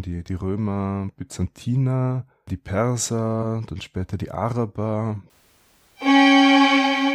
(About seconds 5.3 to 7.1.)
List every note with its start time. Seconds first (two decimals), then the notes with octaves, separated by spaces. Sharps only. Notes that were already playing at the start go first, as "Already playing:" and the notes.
6.01 C#4 G5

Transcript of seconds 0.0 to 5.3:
die, die Römer, Byzantiner, die Perser, dann später die Araber,